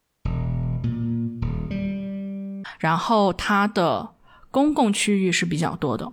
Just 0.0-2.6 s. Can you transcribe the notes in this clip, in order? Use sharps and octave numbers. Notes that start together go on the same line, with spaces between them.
E1
A#2
D#1
G3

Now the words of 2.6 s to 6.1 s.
然后它的公共区域是比较多的。